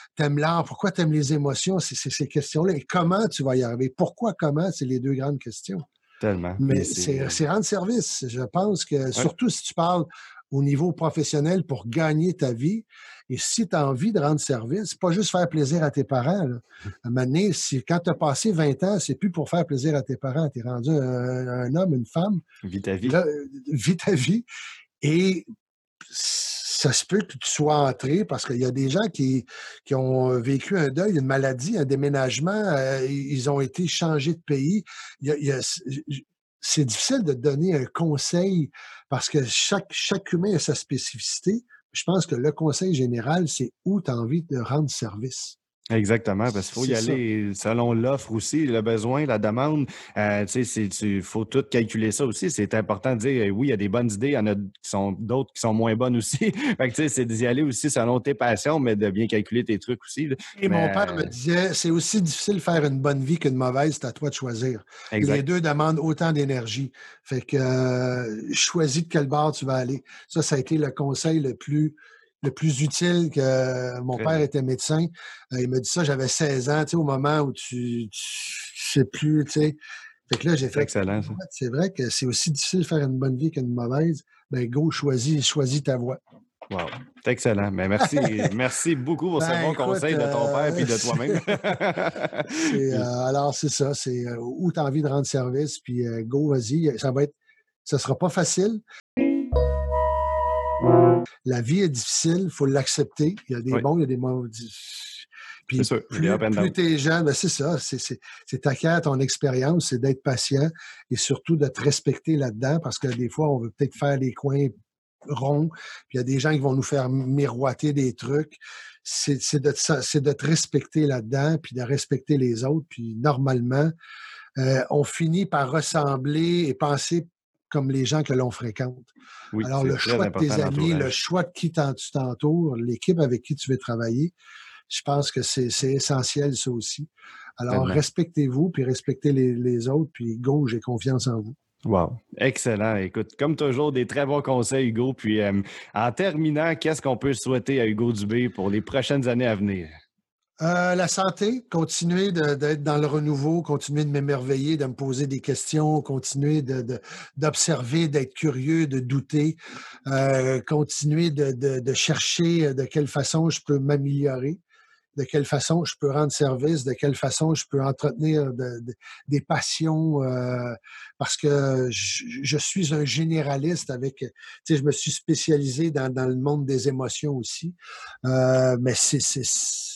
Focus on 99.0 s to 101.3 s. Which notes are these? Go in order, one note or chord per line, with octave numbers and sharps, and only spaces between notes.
B3 C#4 E4
C#2 B4 D#5
D#5 A#5 B5
B2 E3 F3